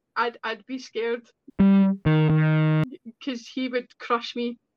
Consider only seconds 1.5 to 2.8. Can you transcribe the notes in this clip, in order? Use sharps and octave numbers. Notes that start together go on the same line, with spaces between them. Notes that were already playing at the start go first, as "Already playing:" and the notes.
G3
D#3
D#3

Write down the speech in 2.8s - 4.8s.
because he would crush me.